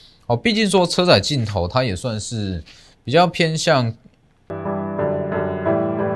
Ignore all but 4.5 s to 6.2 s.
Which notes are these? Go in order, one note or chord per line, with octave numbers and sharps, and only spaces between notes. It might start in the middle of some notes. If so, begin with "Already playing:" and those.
Already playing: G2 E3 G3 E4
G2 E3 G3
F#2 D3 G3
F#2 D3 G3
A2 E3 G3 E4
A2 E3 G3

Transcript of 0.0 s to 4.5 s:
哦，毕竟说车载镜头它也算是比较偏向。